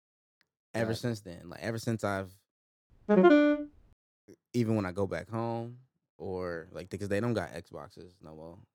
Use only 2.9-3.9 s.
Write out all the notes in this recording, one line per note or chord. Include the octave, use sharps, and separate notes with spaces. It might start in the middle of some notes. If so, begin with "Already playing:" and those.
G#3
F#3
F4
D4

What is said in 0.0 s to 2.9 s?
Ever since then, like ever since I've,